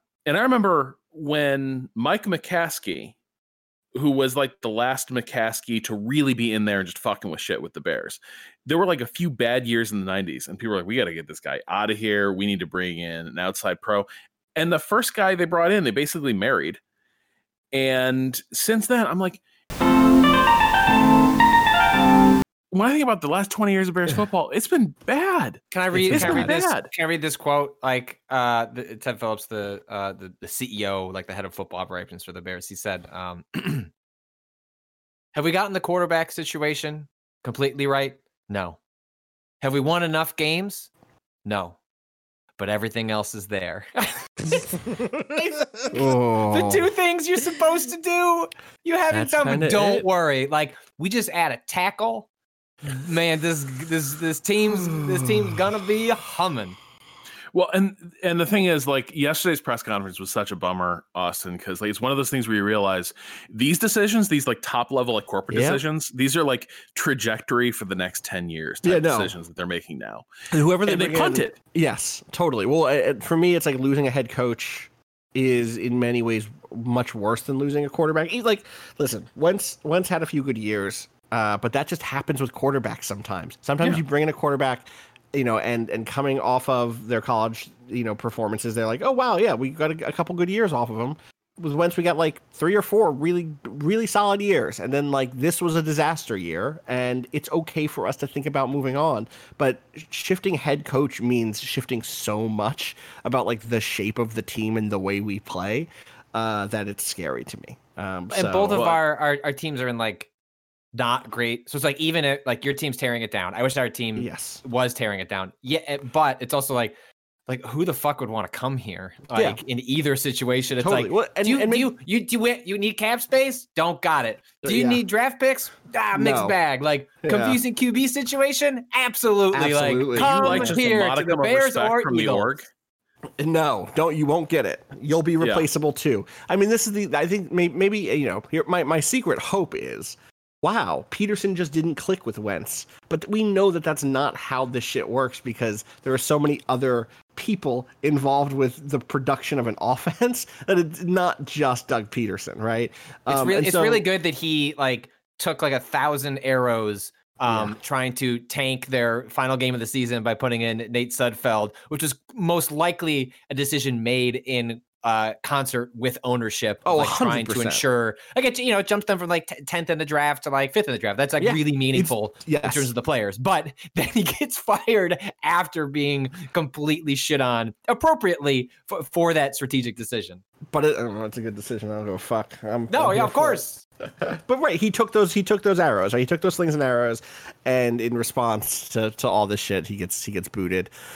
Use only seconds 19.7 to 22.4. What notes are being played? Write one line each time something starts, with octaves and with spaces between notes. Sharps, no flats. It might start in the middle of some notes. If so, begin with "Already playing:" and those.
F3 A3 C4 A4
D5
C5
A#5
A5
G5
D#3 A3 C4 A5
A#5
A#5
A5
F5
G5
D3 G3 C4 A5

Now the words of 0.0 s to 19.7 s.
And I remember when Mike McCaskey, who was like the last McCaskey to really be in there and just fucking with shit with the Bears, there were like a few bad years in the 90s, and people were like, we got to get this guy out of here. We need to bring in an outside pro. And the first guy they brought in, they basically married. And since then, I'm like,